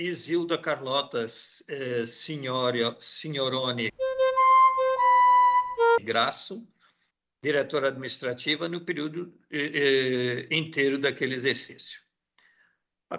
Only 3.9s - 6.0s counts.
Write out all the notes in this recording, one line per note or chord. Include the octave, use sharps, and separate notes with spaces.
C5
C5
C6
C5
B5
A#4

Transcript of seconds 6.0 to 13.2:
Grasso, diretora administrativa, no período eh, eh inteiro daquele exercício. A